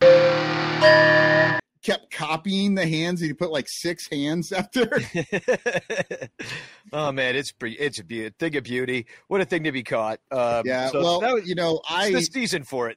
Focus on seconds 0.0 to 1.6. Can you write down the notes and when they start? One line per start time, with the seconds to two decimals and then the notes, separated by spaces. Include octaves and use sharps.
0.02 D#3 F4 C5
0.82 D#5 B5 G#6 A6